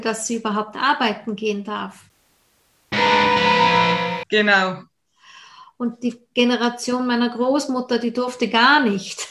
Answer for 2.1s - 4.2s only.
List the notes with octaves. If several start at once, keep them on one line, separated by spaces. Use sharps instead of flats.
G#2 D4 B4 A#5
F3 B5